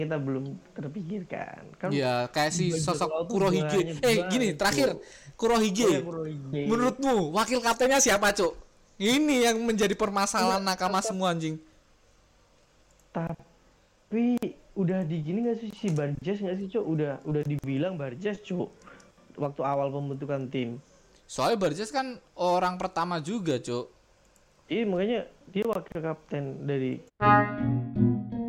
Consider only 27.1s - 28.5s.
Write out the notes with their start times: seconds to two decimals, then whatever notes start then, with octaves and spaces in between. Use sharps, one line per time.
27.21 B2 G#3 A#3 C#4
27.58 B2 A#3 C#4
27.95 A#2 G#3 B3
28.32 A#3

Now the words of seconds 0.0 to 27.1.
kita belum terpikirkan kan Ya kayak si sosok Kurohige. Eh banget, gini terakhir. Kurohige. Oh, ya, Kurohige. Menurutmu wakil kaptennya siapa cuk? Ini yang menjadi permasalahan Iya, nakama semua anjing. tapi udah di gini nggak sih si Barjas nggak sih cuk udah udah dibilang Barjas cuk waktu awal pembentukan tim Soalnya Barjes kan orang pertama juga cuk. Iya makanya dia wakil kapten dari